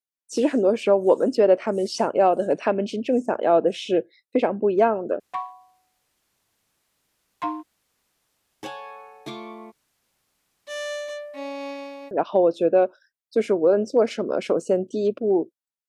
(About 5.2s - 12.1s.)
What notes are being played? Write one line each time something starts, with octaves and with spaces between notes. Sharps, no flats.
F#5 B5 C#6
D#4 F5 A#5 C6
A4 C#5 F#5 G#5
A3 F4 C#6 D6
D5
C#4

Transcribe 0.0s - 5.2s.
其实很多时候我们觉得他们想要的和他们真正想要的是非常不一样的。